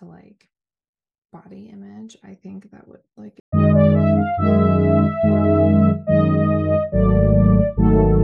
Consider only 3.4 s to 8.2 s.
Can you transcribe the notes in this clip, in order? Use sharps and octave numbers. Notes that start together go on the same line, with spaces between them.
F#2 D#3 G#3 D#5
D5
E5
F5
F#2 D#3 G#3 E5
F#2 D#3 G#3
F#2 D#3 G#3 D#5
G#1 G#2 D#3 F#3 A3 D5
G#1 G#2 D#3 F#3 A3 A4